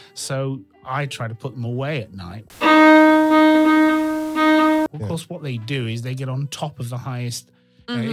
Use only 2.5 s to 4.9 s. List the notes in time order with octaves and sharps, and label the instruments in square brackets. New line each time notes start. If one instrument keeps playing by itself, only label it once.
[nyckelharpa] D#4
D#4
D#4
D#4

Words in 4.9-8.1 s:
Well, of course, what they do is they get on top of the highest. Uh, Mm-hmm.